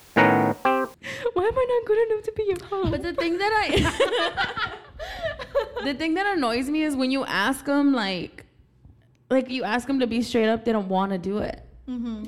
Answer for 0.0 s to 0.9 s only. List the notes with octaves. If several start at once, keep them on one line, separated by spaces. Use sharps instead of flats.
A2 D#3 B3 C#4 F#5 A#5
C4 G4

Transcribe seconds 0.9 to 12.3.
Why am I not good enough to be your home? But the thing that I, the thing that annoys me is when you ask them like, like you ask them to be straight up, they don't want to do it. Mhm.